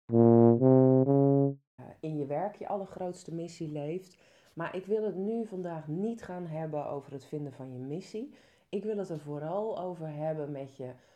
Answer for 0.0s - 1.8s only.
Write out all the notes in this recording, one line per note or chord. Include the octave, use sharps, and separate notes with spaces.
A#2
C3
C#3